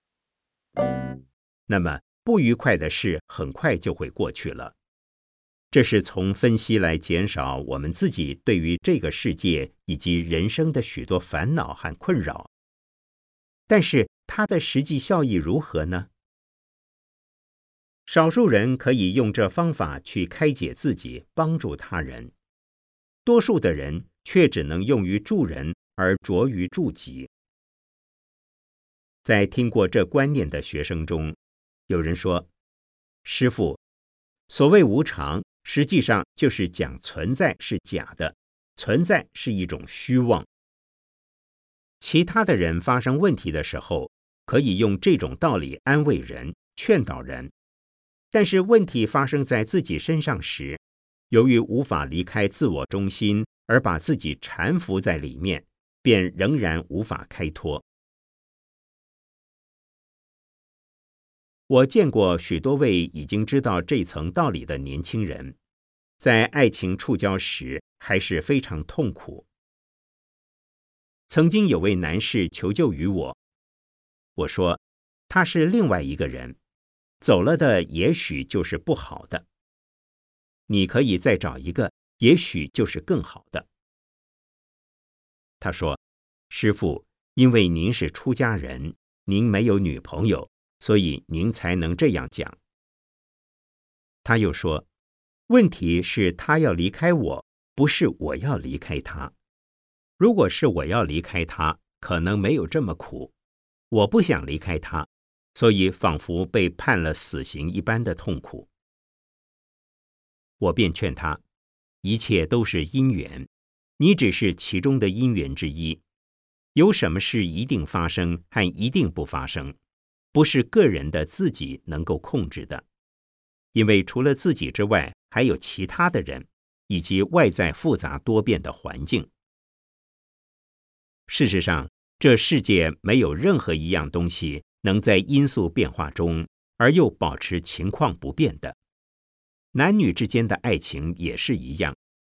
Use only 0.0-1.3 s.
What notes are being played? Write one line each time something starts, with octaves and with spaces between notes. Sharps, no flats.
C2 B3 D5 F5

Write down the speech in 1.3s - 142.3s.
那么不愉快的事很快就会过去了。这是从分析来减少我们自己对于这个世界以及人生的许多烦恼和困扰。但是它的实际效益如何呢？少数人可以用这方法去开解自己，帮助他人；多数的人却只能用于助人而着于助己。在听过这观念的学生中，有人说：“师傅，所谓无常，实际上就是讲存在是假的，存在是一种虚妄。”其他的人发生问题的时候，可以用这种道理安慰人、劝导人；但是问题发生在自己身上时，由于无法离开自我中心，而把自己缠缚在里面，便仍然无法开脱。我见过许多位已经知道这层道理的年轻人，在爱情触礁时还是非常痛苦。曾经有位男士求救于我，我说他是另外一个人，走了的也许就是不好的，你可以再找一个，也许就是更好的。他说：“师傅，因为您是出家人，您没有女朋友。”所以您才能这样讲。他又说：“问题是，他要离开我，不是我要离开他。如果是我要离开他，可能没有这么苦。我不想离开他，所以仿佛被判了死刑一般的痛苦。”我便劝他：“一切都是因缘，你只是其中的因缘之一。有什么事一定发生和一定不发生？”不是个人的自己能够控制的，因为除了自己之外，还有其他的人以及外在复杂多变的环境。事实上，这世界没有任何一样东西能在因素变化中而又保持情况不变的。男女之间的爱情也是一样，